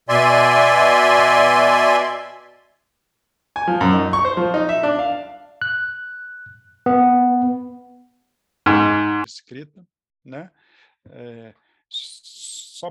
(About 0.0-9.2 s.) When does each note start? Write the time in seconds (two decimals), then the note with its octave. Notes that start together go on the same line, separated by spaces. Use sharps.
0.09 B2 D5 E5 G#5 C6
3.56 G#5
3.67 F3
3.81 F#2
3.93 D#4
4.13 C#6
4.25 C5
4.37 F3
4.54 D#4
4.69 E5
4.83 D4
4.99 F5
5.62 F#6
6.86 B3
8.66 G#2